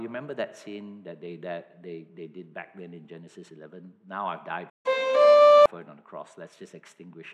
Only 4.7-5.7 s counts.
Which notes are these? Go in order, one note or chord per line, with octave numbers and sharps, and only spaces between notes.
C5
D5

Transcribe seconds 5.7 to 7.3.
for it on the cross. Let's just extinguish